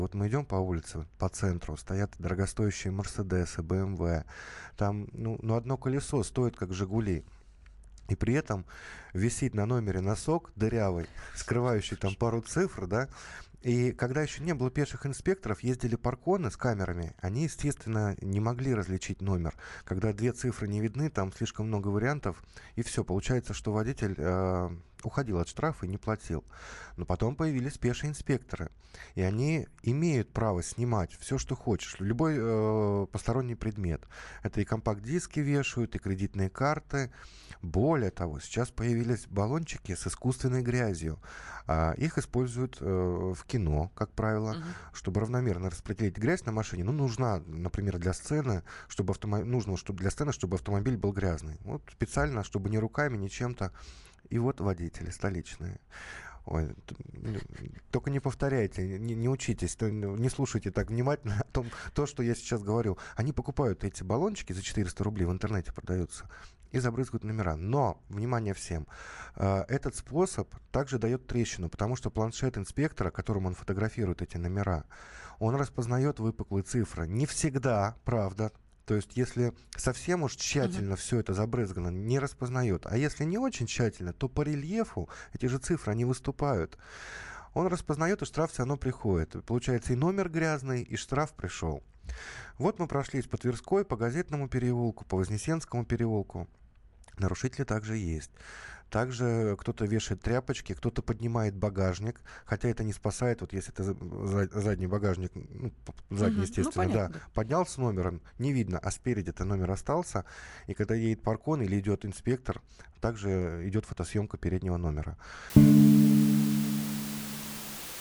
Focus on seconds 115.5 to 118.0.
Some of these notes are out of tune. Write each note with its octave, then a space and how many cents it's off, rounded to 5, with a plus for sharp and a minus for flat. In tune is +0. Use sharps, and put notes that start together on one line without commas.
D3 +0 A3 -45 D4 +0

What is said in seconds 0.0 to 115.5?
Вот мы идем по улице, по центру, стоят дорогостоящие Мерседесы, БМВ, там, ну, ну одно колесо стоит как Жигули. И при этом висит на номере носок дырявый, скрывающий там пару цифр, да, и когда еще не было пеших инспекторов, ездили парконы с камерами, они, естественно, не могли различить номер. Когда две цифры не видны, там слишком много вариантов, и все. Получается, что водитель э, уходил от штрафа и не платил. Но потом появились пешие инспекторы, и они имеют право снимать все, что хочешь, любой э, посторонний предмет. Это и компакт-диски вешают, и кредитные карты. Более того, сейчас появились баллончики с искусственной грязью. А их используют э, в кино, как правило, угу. чтобы равномерно распределить грязь на машине. Ну, нужна, например, для сцены, чтобы автомобиль, нужно чтобы для сцены, чтобы автомобиль был грязный. Вот специально, чтобы не руками, ни чем-то. И вот водители столичные. Ой, только не повторяйте, не, не учитесь, не слушайте так внимательно о том, то, что я сейчас говорю. Они покупают эти баллончики за 400 рублей, в интернете продаются, и забрызгают номера. Но, внимание всем, э, этот способ также дает трещину, потому что планшет инспектора, которым он фотографирует эти номера, он распознает выпуклые цифры. Не всегда, правда, то есть, если совсем уж тщательно uh-huh. все это забрызгано, не распознает. А если не очень тщательно, то по рельефу эти же цифры, они выступают. Он распознает, и штраф все равно приходит. Получается, и номер грязный, и штраф пришел. Вот мы прошлись по Тверской, по Газетному переулку, по Вознесенскому переулку. Нарушители также есть. Также кто-то вешает тряпочки, кто-то поднимает багажник, хотя это не спасает, вот если это задний багажник, ну, задний, угу, естественно, ну, понятно, да, поднял с номером, не видно, а спереди-то номер остался, и когда едет паркон или идет инспектор, также идет фотосъемка переднего номера.